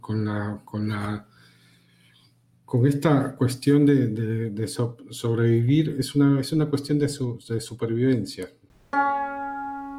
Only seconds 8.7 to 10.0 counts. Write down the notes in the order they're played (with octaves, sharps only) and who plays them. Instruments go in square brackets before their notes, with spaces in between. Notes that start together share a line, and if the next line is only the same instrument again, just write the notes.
[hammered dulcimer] C#4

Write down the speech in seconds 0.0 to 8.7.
con la, con la con esta cuestión de, sobrevivir es una, es una cuestión de, supervivencia.